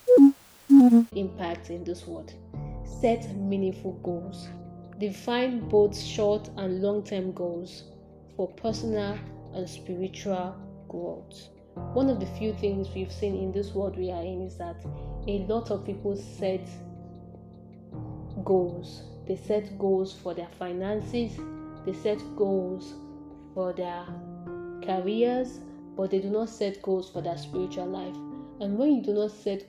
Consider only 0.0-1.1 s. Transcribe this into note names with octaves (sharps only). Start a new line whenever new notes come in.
B4
C#4
C#4
B3
A#3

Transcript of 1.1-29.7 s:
impact in this world. Set meaningful goals. Define both short and long term goals for personal and spiritual growth. One of the few things we've seen in this world we are in is that a lot of people set goals. They set goals for their finances, they set goals for their careers, but they do not set goals for their spiritual life. And when you do not set